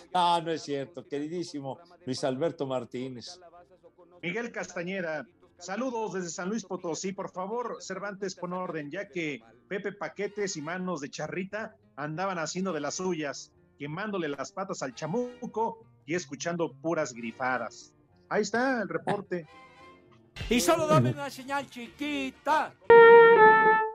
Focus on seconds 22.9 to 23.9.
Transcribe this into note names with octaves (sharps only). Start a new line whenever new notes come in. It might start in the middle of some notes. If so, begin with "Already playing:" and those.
Already playing: A#4
A4